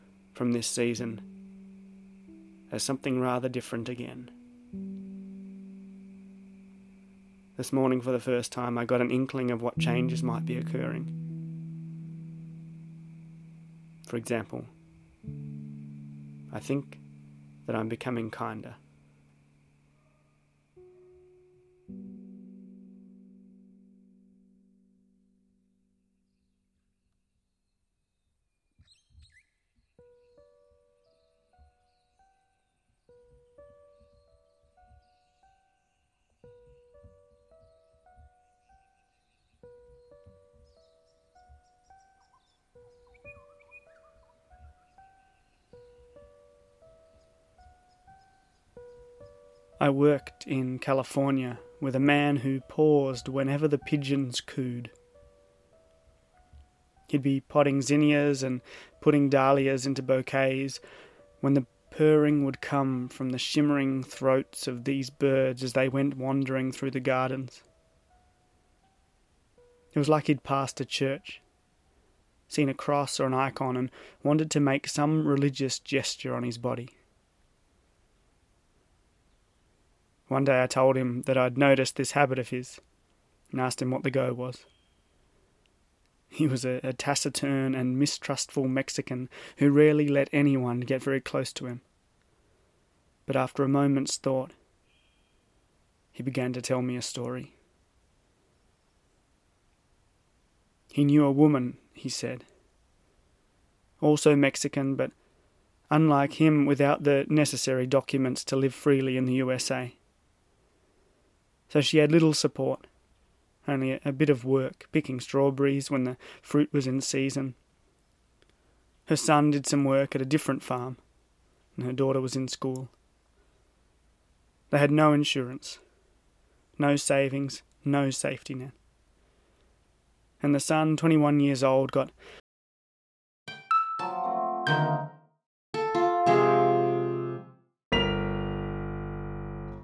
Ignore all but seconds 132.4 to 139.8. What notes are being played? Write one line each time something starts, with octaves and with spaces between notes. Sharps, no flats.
G5
E6
F3 F#3 A5
A3 C4
D3 D#3 F3 A#4 D#5 E5 G6
A#3
A4
F4
C3 F3 G#3 G#4
G1 A#4 B6 F7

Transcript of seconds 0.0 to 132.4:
from this season, as something rather different again. This morning, for the first time, I got an inkling of what changes might be occurring. For example, I think that I'm becoming kinder. I worked in California with a man who paused whenever the pigeons cooed. He'd be potting zinnias and putting dahlias into bouquets when the purring would come from the shimmering throats of these birds as they went wandering through the gardens. It was like he'd passed a church, seen a cross or an icon, and wanted to make some religious gesture on his body. One day I told him that I'd noticed this habit of his and asked him what the go was. He was a, a, taciturn and mistrustful Mexican who rarely let anyone get very close to him. But after a moment's thought, he began to tell me a story. He knew a woman, he said, also Mexican, but unlike him, without the necessary documents to live freely in the USA so she had little support, only a bit of work picking strawberries when the fruit was in season. Her son did some work at a different farm, and her daughter was in school. They had no insurance, no savings, no safety net. And the son, 21 years old, got